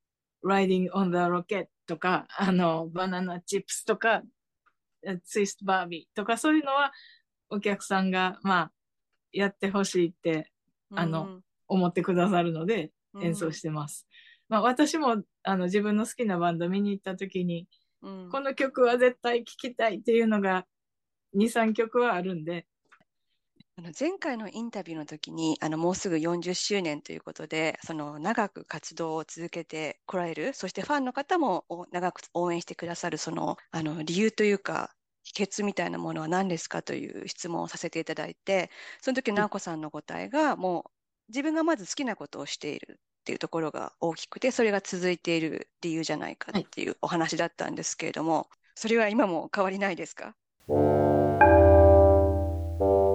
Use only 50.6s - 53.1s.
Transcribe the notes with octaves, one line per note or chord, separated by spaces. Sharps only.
D2 G2
E2 G3
G2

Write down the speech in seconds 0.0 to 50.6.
Riding on the Rocket とか、あの、バナナチップスとか、ツイストバービーとか、そういうのは、お客さんが、まあ、やってほしいって、あの、思ってくださるので演奏してます。うん、まあ私もあの自分の好きなバンド見に行った時に、うん、この曲は絶対聴きたいっていうのが 2、3曲はあるんで。あの前回のインタビューの時に、あのもうすぐ40周年ということで、その長く活動を続けてこられる、そしてファンの方も長く応援してくださる、その、あの理由というか、秘訣みたいなものは何ですかという質問をさせていただいて、その時、直子さんの答えが、も う自分がまず好きなことをしているっていうところが大きくて、それが続いている理由じゃないかっていうお話だったんですけれども、はい、それは今も変わりないですか？